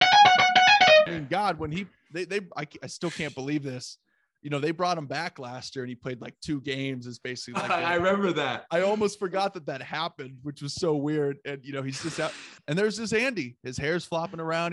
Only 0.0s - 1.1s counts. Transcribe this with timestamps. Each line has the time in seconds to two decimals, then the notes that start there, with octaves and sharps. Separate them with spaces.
0.02 F#5
0.13 G#5
0.26 F#5
0.40 F#5
0.57 F#5
0.67 G#5
0.82 F#5
0.88 D#5